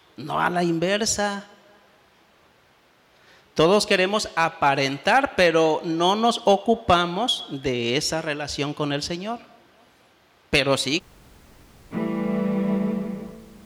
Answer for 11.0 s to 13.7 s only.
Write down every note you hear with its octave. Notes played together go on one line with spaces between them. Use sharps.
E3 G3 A3